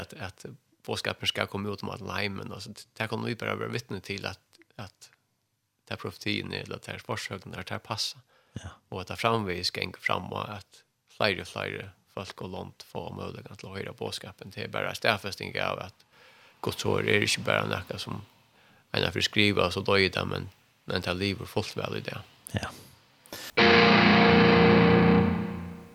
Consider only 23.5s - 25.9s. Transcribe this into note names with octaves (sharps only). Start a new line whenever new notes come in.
F2 G#3 A#3 F4 A#4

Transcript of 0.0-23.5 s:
att att boskapen ska komma ut om att och så där kommer vi bara vara vittne till att att där profetin eller där det där passar ja. Och att framvis gäng framåt att flere og flere folk og land får mulighet til å høre bådskapen til bare stedfesting av at Guds år er ikke bare noe som en har forskrivet og så døy det, men, men det lever fullt vel i det. Ja.